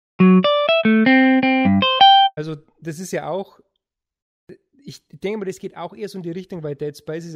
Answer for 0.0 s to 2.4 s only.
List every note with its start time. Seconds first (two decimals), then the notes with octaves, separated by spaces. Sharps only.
0.20 F#3
0.44 D5
0.69 E5
0.85 A3
1.06 C4
1.43 C4
1.65 G2
1.82 C5
2.01 G5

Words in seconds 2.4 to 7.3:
Also das ist ja auch, ich denke mal, das geht auch eher so in die Richtung, weil Dead Space ist